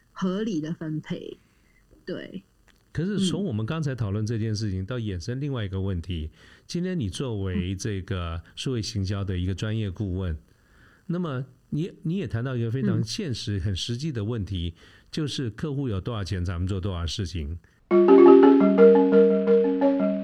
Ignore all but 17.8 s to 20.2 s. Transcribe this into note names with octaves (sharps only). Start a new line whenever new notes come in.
G3 F4
C#4 G4
F4
C#4 G4
C#4 G#4
G3
G3 A#4
C#4
G3 A#4
G3
G3 A#4
C#4
C#4 C#5
G3